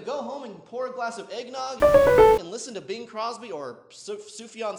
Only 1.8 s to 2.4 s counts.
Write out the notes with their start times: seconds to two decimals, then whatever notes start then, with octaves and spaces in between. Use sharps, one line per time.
1.82 D5
1.94 C#5
2.07 B4
2.18 A4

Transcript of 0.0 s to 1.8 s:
go home and pour a glass of eggnog